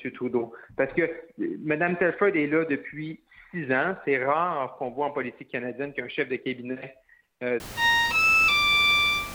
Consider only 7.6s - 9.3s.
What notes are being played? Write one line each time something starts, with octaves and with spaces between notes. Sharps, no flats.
A#5
E6
D6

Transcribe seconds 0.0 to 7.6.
Trudeau. Parce que Mme Telford est là depuis six ans. C'est rare qu'on voit en politique canadienne qu'un chef de cabinet euh,